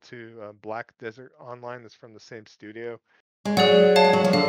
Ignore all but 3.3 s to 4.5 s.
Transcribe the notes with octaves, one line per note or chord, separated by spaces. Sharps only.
G#3
F#3 G#4 D5 F#5
C#5 F5 A5
G#3
F#3
F3
D3 F5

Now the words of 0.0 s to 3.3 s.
to uh, Black Desert Online. That's from the same studio.